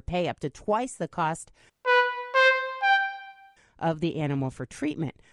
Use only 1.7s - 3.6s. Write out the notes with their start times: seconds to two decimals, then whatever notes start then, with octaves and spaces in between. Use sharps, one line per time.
1.86 B4
2.34 C5
2.82 G5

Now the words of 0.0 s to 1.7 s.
pay up to twice the cost